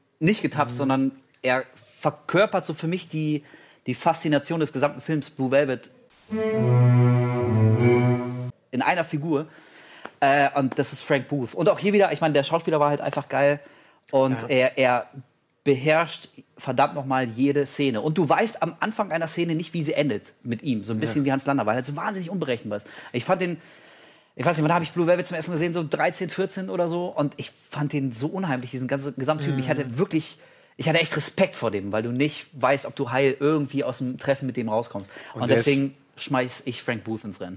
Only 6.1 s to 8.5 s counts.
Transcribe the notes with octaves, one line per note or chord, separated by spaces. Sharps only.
A3
B2
A2
B2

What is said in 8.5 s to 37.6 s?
in einer Figur. Äh, und das ist Frank Booth. Und auch hier wieder, ich meine, der Schauspieler war halt einfach geil. Und er, er beherrscht verdammt nochmal jede Szene. Und du weißt am Anfang einer Szene nicht, wie sie endet mit ihm. So ein bisschen wie Hans Lander, weil er halt so wahnsinnig unberechenbar ist. Ich fand den, ich weiß nicht, wann habe ich Blue Velvet zum ersten Mal gesehen? So 13, 14 oder so. Und ich fand den so unheimlich, diesen ganzen Gesamttypen. Ich hatte wirklich, ich hatte echt Respekt vor dem, weil du nicht weißt, ob du heil irgendwie aus dem Treffen mit dem rauskommst. Und, ist- deswegen schmeiß ich Frank Booth ins Rennen.